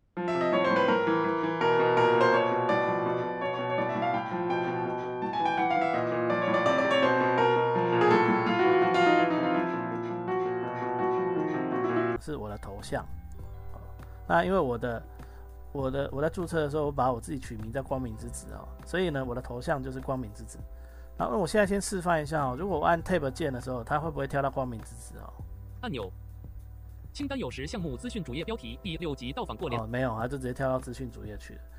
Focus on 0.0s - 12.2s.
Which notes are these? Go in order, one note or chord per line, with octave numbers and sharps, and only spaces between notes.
F3
E5
C3
D#5
A2 C#5
C5
A2
B4
A2 A#4
E3
E3
E3
B2 A#4
B2
A#2 A#4
A#2
C5
B2 C#5
B2
A2 D5
F3
B2
B2
B2 C#5
B2 C#5
C#5
A2 D5
E5
A2
F5
A2 G5
F3
B2 G5
B2
B2
B2
A2 A5
G#5
E3
G5
E3 F#5
F5
E3
E5
A#2 D#5
A#2
F3 D5
C#5
A2
D5
C3 D5
D5
C3
C#5
B2 C5
B2
B2 A#4
B2
F3
A#2
G#4
A2 A4
A2
A2 F4
F#4
E3
F#4
F3 F#4
F4
F3
D#4
E3 E4
D#4
C3
F4
F3 E4
A#2
A#2
F3
F3 F#4
A#2
B2
B2
A2 F#4
F3
D#3
C3
A#2 F#4
E4
A#2
E4